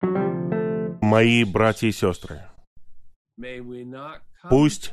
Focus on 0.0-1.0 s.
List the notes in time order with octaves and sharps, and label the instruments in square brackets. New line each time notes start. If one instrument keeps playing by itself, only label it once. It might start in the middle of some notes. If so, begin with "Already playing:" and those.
[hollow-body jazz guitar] F#3
D2 C3 F3 G3
A3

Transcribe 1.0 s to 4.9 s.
мои братья и сестры, пусть